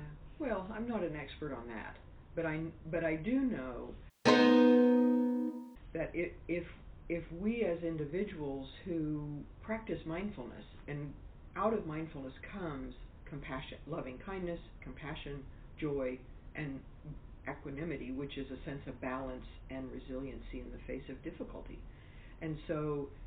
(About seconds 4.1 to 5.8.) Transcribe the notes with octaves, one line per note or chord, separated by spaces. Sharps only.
B3 D#4 C5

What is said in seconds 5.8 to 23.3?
that if if if we as individuals who practice mindfulness and out of mindfulness comes compassion, loving kindness, compassion, joy, and equanimity, which is a sense of balance and resiliency in the face of difficulty. And so